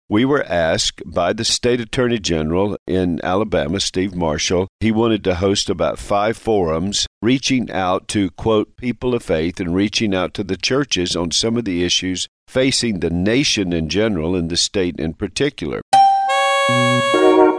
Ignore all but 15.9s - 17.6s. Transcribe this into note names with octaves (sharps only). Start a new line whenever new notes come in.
G5
C#5
B2
D#4 F#4 A#4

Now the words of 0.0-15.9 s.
We were asked by the state attorney general in Alabama, Steve Marshall. He wanted to host about five forums reaching out to, quote, people of faith and reaching out to the churches on some of the issues facing the nation in general and the state in particular.